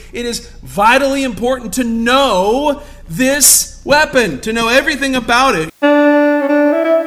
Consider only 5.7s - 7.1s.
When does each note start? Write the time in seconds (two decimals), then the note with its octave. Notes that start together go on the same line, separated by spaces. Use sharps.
5.83 D4
6.41 C#4
6.49 D4
6.72 E4
6.84 E4